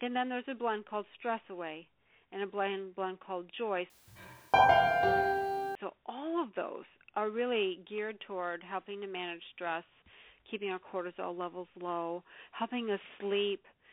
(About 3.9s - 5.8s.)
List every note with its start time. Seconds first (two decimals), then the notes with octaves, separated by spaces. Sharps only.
4.54 G5
4.69 F5
5.03 G4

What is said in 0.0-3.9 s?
And then there's a blend called Stress Away, and a blend blend called Joy.